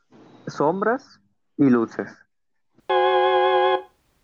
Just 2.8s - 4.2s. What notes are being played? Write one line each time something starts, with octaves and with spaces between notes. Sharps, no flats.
F#4 C5 G#5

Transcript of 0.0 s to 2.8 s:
sombras y luces.